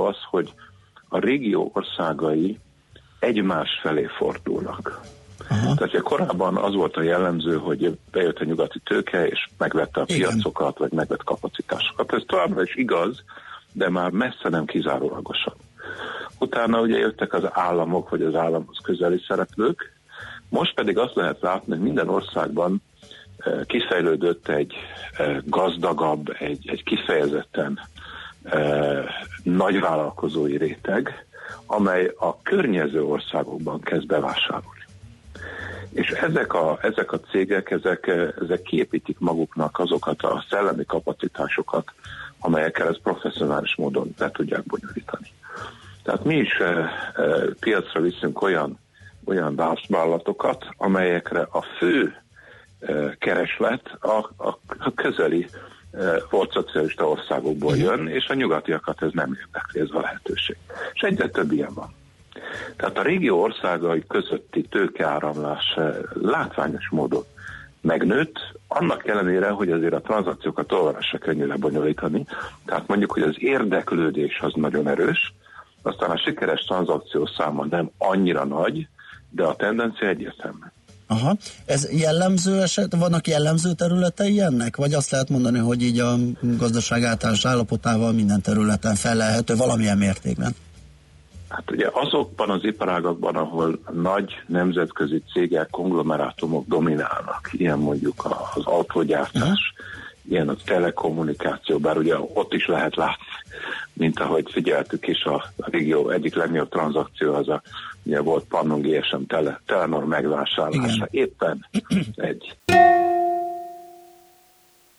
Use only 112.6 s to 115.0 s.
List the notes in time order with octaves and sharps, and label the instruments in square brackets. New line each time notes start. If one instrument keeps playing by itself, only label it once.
[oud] F4 F#4